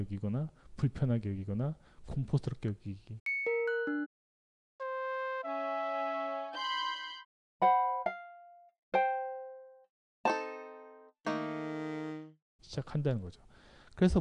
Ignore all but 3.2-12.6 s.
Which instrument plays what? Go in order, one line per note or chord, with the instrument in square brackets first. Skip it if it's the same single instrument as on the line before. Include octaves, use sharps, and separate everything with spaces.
[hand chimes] C#7
A#4
F#6
D4
[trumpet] C5
[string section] C#4 [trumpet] E5
[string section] B5 C6 G6
[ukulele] C5 F#5 B5
F5
C5 G5
[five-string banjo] C4 D#4 A4 [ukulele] A5
[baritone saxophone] D#3 [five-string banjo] A3 A#3 D#4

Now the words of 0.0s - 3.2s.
여기거나 불편하게 여기거나 공포스럽게 여기기